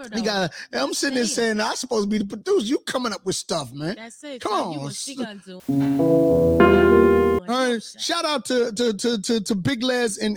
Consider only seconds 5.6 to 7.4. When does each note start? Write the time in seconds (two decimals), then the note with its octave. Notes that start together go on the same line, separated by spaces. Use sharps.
5.68 C#3
5.99 E3
6.29 E2
6.60 G3 F4
6.90 A#3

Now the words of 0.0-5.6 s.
her though. You gotta, I'm sitting there saying I'm supposed to be the producer. You coming up with stuff, man. That's it. Come on. She gonna do?